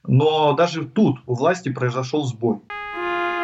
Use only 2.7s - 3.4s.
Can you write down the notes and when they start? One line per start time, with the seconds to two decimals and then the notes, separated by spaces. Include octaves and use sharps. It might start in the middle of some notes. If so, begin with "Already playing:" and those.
Already playing: G#4
2.97 F4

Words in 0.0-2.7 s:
Но даже тут у власти произошел сбой.